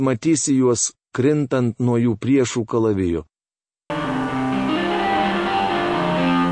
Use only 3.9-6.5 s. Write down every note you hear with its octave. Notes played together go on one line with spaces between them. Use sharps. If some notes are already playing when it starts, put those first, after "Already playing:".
Already playing: D#3 D4
C3
C3
G3
D#4
G3 F4
G#4
G#2 G4
D#4
G3 F4
F4
G#2 G4
D3 F4
F2 D#4
F2 C4